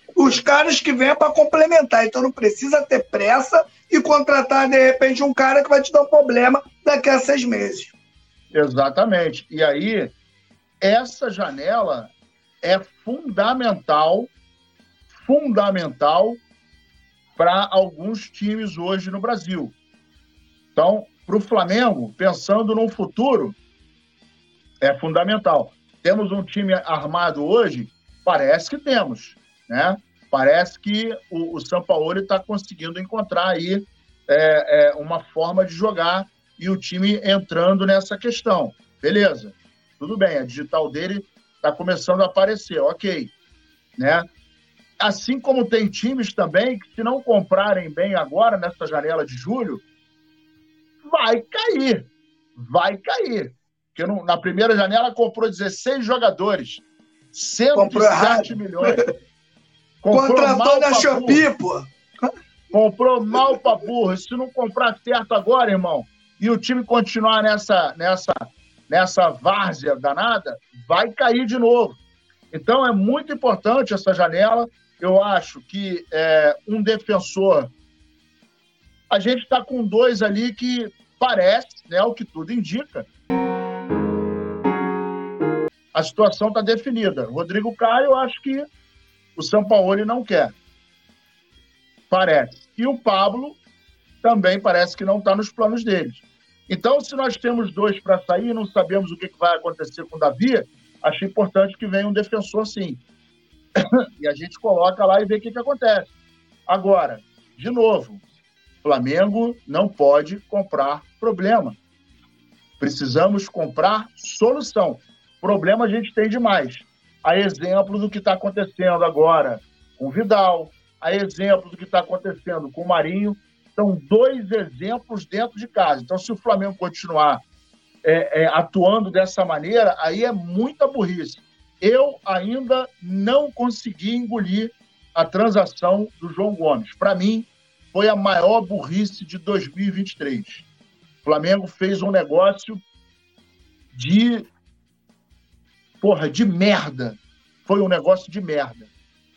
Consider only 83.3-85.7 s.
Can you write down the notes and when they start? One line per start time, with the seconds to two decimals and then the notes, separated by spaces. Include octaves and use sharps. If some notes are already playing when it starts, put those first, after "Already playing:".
Already playing: F#3 C4 F#4 A#4
83.89 F2 D#3 G#3
84.64 F#3 C#4 G#4
85.40 D#3 A#3 F4 G#4